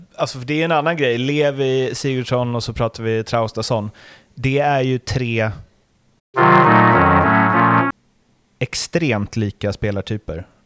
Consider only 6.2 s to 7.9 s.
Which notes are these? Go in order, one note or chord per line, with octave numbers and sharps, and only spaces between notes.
C3 D#3 F#3 F4
A#2 F#3 A3 D#4
F2 D#3 F#3 C#4
A2 F#3 A3 C#4
A#2 F3 A3 C#4